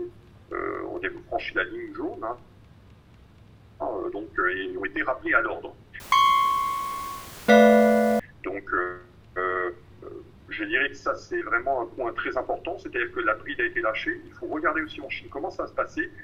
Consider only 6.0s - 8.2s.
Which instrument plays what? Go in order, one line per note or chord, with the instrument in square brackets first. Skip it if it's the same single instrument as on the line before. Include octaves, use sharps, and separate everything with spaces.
[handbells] C6 C#6 C7 C#7
A3 B4 D5 F5 B6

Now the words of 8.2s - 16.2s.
Donc je dirais que ça, c'est vraiment un point très important, c'est-à-dire que la bride a été lâchée. Il faut regarder aussi en Chine comment ça va se passer.